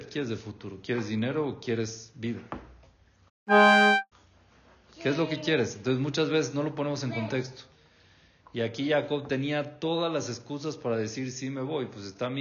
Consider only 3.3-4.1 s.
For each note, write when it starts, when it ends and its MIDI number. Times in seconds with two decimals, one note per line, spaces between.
3.50 3.90 56
3.50 3.99 79